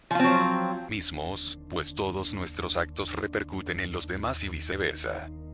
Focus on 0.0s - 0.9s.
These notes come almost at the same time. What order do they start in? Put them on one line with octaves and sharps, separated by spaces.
F3 F4 C4 F#3